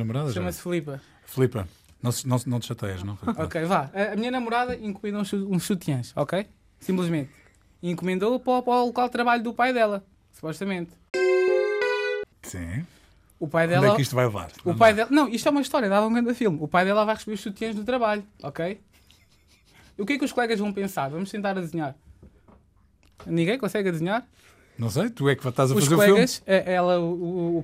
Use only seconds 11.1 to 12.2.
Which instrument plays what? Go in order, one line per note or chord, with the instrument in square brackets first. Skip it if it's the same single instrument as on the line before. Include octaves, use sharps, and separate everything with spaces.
[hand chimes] F#4 [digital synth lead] C5
[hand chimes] G#4
[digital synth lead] B4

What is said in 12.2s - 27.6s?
Sim. O pai Onde dela. é que isto vai levar? O pai dela. Não, isto é uma história, dava um grande filme. O pai dela vai receber os sutiãs do trabalho, ok? O que é que os colegas vão pensar? Vamos tentar a desenhar. Ninguém consegue desenhar? Não sei, tu é que estás a Os fazer o colegas, eh, ela, o, o-